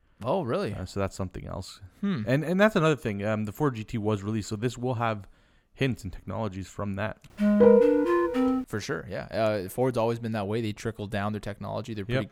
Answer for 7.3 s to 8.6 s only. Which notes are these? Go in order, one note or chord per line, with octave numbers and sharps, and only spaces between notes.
G#3
A#4 B4
D4
F4
C4